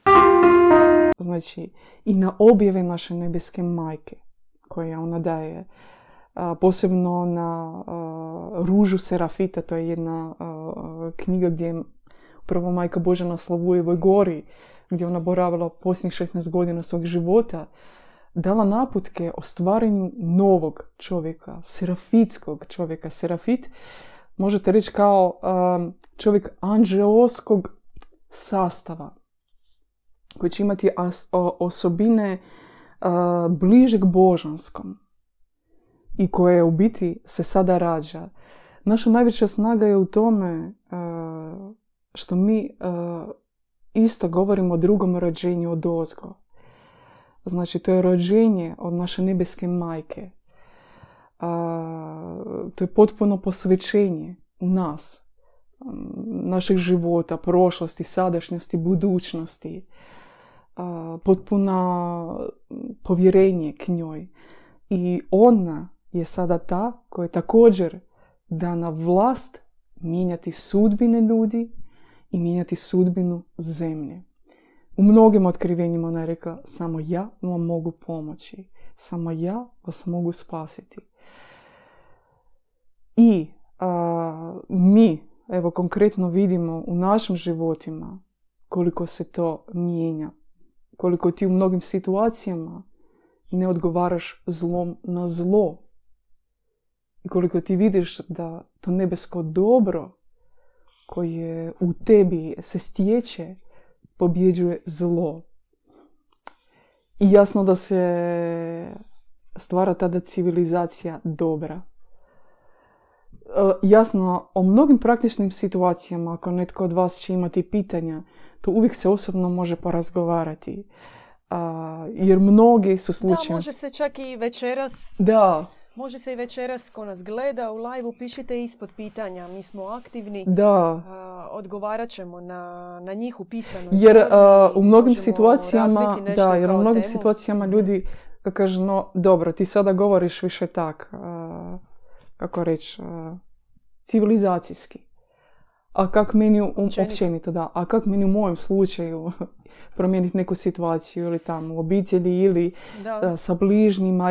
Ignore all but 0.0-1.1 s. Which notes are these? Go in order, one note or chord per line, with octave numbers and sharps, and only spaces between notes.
G4
F4
F4
D#4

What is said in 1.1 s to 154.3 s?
znači, i na objave naše nebeske majke, koje ona daje. posebno na Ružu Serafita, to je jedna knjiga gdje upravo majka Boža na Slavujevoj gori, gdje ona boravila posljednjih 16 godina svog života, dala naputke o stvaranju novog čovjeka, serafitskog čovjeka. Serafit možete reći kao čovjek anđeoskog sastava, koji će imati osobine bližeg božanskom i koje u biti se sada rađa. Naša najveća snaga je u tome što mi isto govorimo o drugom rođenju od ozgo. Znači, to je rođenje od naše nebeske majke. to je potpuno posvećenje nas, naših života, prošlosti, sadašnjosti, budućnosti potpuna povjerenje k njoj. I ona je sada ta koja je također dana vlast mijenjati sudbine ljudi i mijenjati sudbinu zemlje. U mnogim otkrivenjima ona je rekla samo ja vam mogu pomoći. Samo ja vas mogu spasiti. I mi, evo konkretno vidimo u našim životima koliko se to mijenja koliko ti u mnogim situacijama ne odgovaraš zlom na zlo. I koliko ti vidiš da to nebesko dobro koje u tebi se stječe pobjeđuje zlo. I jasno da se stvara tada civilizacija dobra. E, jasno, o mnogim praktičnim situacijama, ako netko od vas će imati pitanja, to uvijek se osobno može porazgovarati. jer mnogi su slučajevi... Da, može se čak i večeras... Da. Može se i večeras ko nas gleda u live pišite ispod pitanja. Mi smo aktivni. Da. odgovarat ćemo na, na njih u pisanu. Jer u mnogim situacijama... Da, jer u mnogim situacijama ljudi kažu, no dobro, ti sada govoriš više tak, kako reći, civilizacijski. A kak meni, općenito. da, a kak meni u mojem slučaju promijeniti neku situaciju ili tamo u obitelji ili da. sa bližnjima